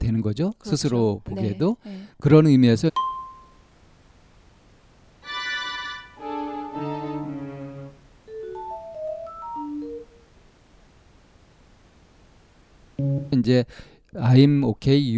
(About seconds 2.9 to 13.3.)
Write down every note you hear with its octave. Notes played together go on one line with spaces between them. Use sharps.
C6
B5 D6 F#6 A6 B6
D4 G#4 A4
D3 D#4 A4
C#3
A4
F#4
A5
E5
D#5
E5
E6
A#5
D4
A#4
C#3